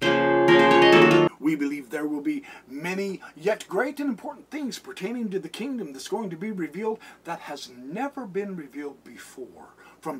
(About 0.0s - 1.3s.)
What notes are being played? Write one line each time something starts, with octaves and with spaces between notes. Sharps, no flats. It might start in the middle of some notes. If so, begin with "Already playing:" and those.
C#3 F3 A#3 C5
C#3 F3 A#3 A#4
C5
C#5
D#5
D#3 F#3 A#3 A4
F#4
F4